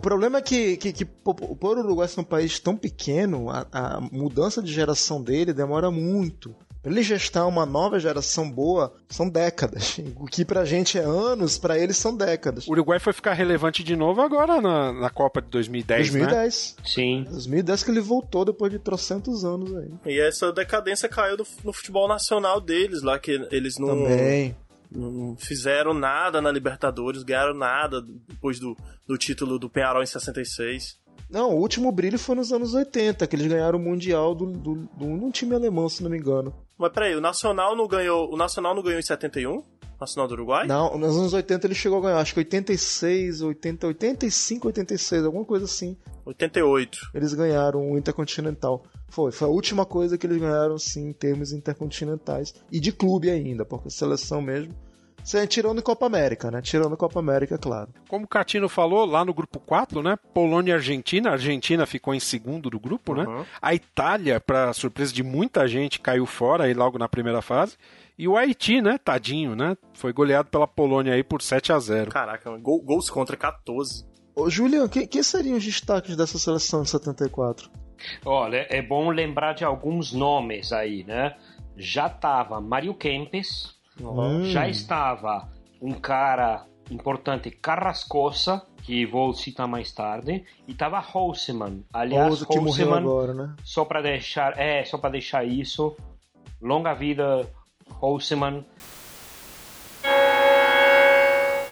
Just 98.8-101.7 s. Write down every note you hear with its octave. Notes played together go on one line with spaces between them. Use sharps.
F2 B2 C#4 C#5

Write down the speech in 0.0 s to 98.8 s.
problema é que, que, que por por o Uruguai ser um país tão pequeno, a, a mudança de geração dele demora muito. Pra ele gestar uma nova geração boa, são décadas. O que pra gente é anos, pra eles são décadas. O Uruguai foi ficar relevante de novo agora na, na Copa de 2010, né? 2010. Sim. 2010 que ele voltou depois de trocentos anos aí. E essa decadência caiu no, no futebol nacional deles lá, que eles não, Também. não fizeram nada na Libertadores, ganharam nada depois do, do título do Penharol em 66. Não, o último brilho foi nos anos 80, que eles ganharam o Mundial do, do, do, num time alemão, se não me engano. Mas peraí, o Nacional não ganhou. O Nacional não ganhou em 71? Nacional do Uruguai? Não, nos anos 80 ele chegou a ganhar, acho que 86, 80, 85, 86, alguma coisa assim. 88. Eles ganharam o Intercontinental. Foi, foi a última coisa que eles ganharam, sim, em termos intercontinentais. E de clube ainda, porque seleção mesmo. Você tirando Copa América, né? Tirando Copa América, claro. Como o Catino falou, lá no grupo 4, né? Polônia e Argentina. A Argentina ficou em segundo do grupo, né? A Itália, para surpresa de muita gente, caiu fora aí logo na primeira fase. E o Haiti, né? Tadinho, né? Foi goleado pela Polônia aí por 7 a 0 Caraca, gol- gols contra 14. Ô, Julian, quem, quem seriam os destaques dessa seleção de 74? Olha, é bom lembrar de alguns nomes aí, né? Já tava Mário Kempes, Hum. já estava um cara importante, Carrascosa, que vou citar mais tarde, e tava Houseman. Aliás, Ouso Houseman, agora, né? só para deixar, é, só para deixar isso, longa vida Houseman,